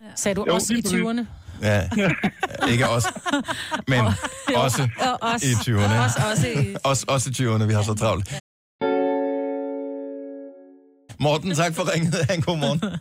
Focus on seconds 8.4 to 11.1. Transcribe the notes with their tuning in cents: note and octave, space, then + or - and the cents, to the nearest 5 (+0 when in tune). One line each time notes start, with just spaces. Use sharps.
C#4 +0 F#4 +0 A4 +0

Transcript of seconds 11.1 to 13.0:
Morten, tak for ringet. Ha' en god morgen.